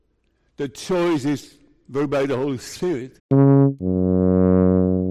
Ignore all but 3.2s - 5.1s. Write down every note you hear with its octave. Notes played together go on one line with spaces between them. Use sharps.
C#3
F#2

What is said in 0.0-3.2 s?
the choice is by the Holy Spirit,